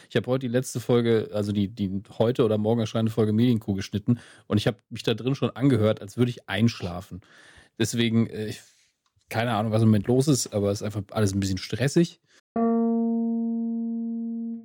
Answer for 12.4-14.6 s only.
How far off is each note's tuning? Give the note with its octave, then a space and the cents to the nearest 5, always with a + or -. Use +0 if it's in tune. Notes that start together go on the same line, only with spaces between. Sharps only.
A#3 -25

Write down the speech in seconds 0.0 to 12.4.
Ich habe heute die letzte Folge, also die, die heute oder morgen erscheinende Folge Medienkuh geschnitten und ich habe mich da drin schon angehört, als würde ich einschlafen. Deswegen, äh, ich, keine Ahnung, was im Moment los ist, aber es ist einfach alles ein bisschen stressig.